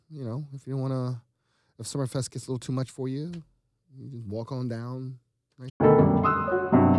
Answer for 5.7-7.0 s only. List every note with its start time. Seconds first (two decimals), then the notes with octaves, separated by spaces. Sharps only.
5.80 D2 B2 D#3 A4 B5
5.98 F#2 G3
6.23 C6 D#6 E6 F#6
6.47 F#4 C#5
6.72 G2 C3 F#3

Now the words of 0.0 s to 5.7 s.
know, if you don't want to, if Summerfest gets a little too much for you, you just walk on down. Nice